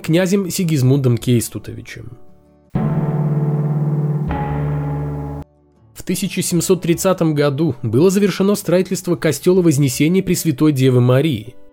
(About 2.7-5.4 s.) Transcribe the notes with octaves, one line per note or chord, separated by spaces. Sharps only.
D3 E3 F#3 A3
D2 D3 F#3 C#4